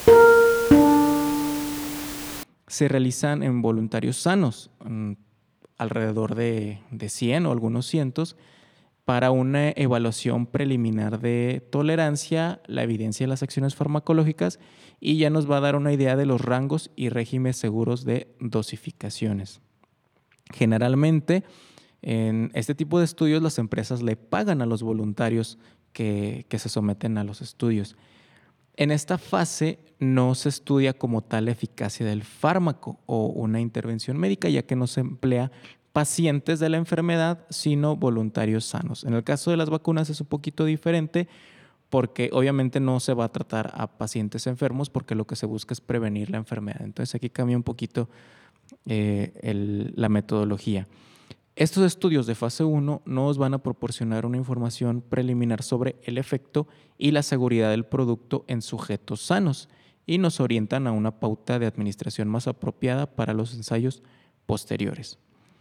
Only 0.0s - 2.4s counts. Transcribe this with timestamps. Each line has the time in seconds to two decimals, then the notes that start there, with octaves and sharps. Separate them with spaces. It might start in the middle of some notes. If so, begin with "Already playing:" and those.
0.08 A#4
0.71 D4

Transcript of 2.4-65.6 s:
se realizan en voluntarios sanos, mm, alrededor de, de 100 o algunos cientos, para una evaluación preliminar de tolerancia, la evidencia de las acciones farmacológicas y ya nos va a dar una idea de los rangos y regímenes seguros de dosificaciones. Generalmente, en este tipo de estudios las empresas le pagan a los voluntarios que, que se someten a los estudios. En esta fase no se estudia como tal la eficacia del fármaco o una intervención médica, ya que no se emplea pacientes de la enfermedad, sino voluntarios sanos. En el caso de las vacunas es un poquito diferente porque obviamente no se va a tratar a pacientes enfermos porque lo que se busca es prevenir la enfermedad. Entonces aquí cambia un poquito eh, la metodología. Estos estudios de fase 1 nos van a proporcionar una información preliminar sobre el efecto y la seguridad del producto en sujetos sanos y nos orientan a una pauta de administración más apropiada para los ensayos posteriores